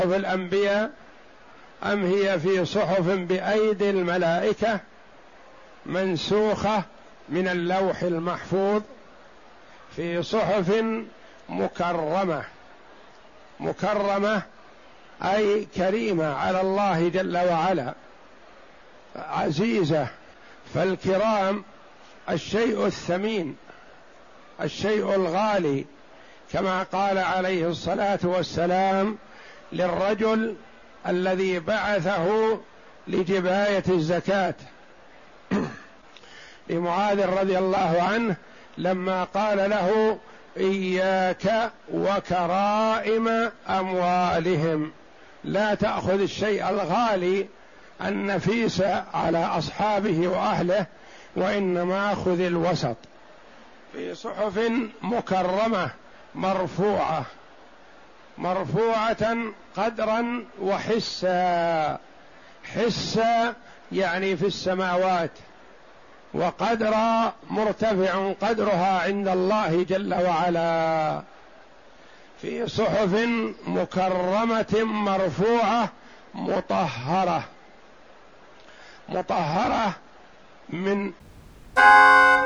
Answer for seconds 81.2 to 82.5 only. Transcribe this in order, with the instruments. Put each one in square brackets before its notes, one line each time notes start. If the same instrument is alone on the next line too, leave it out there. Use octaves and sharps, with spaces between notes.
[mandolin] C#4 G#4 [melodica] C5 F#5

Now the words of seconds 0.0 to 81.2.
الأنبياء أم هي في صحف بأيدي الملائكة منسوخة من اللوح المحفوظ في صحف مكرمة. مكرمة أي كريمة على الله جل وعلا عزيزة فالكرام الشيء الثمين الشيء الغالي كما قال عليه الصلاة والسلام للرجل الذي بعثه لجباية الزكاة. لمعاذ رضي الله عنه لما قال له إياك وكرائم أموالهم لا تأخذ الشيء الغالي النفيس على أصحابه وأهله وإنما خذ الوسط. في صحف مكرمة مرفوعة. مرفوعة قدرا وحسا. حسا يعني في السماوات. وقدر مرتفع قدرها عند الله جل وعلا. في صحف مكرمة مرفوعة مطهرة. مطهرة من